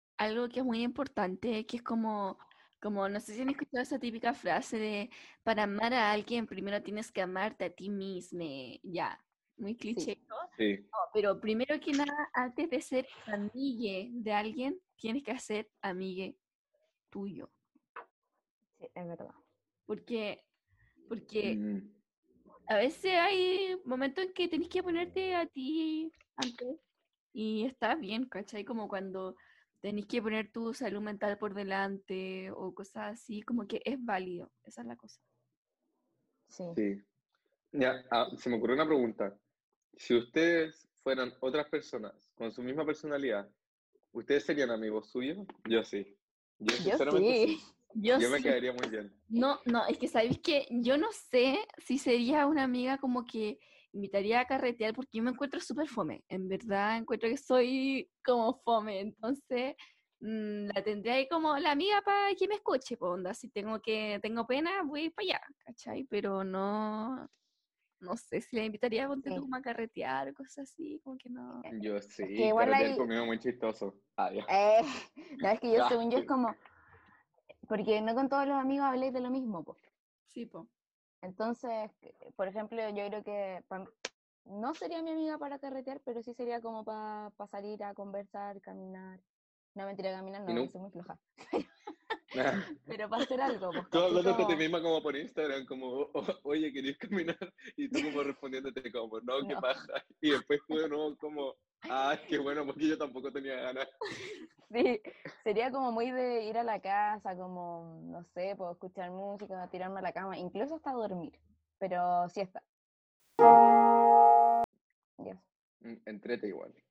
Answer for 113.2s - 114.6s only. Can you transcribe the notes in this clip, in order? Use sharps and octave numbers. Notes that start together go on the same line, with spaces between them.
A#3 G#4 A#4